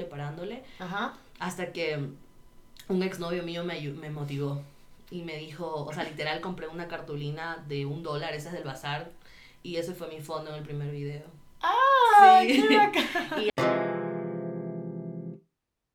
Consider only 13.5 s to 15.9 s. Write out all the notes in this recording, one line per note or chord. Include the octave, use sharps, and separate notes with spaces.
C3 E3 F3 G#3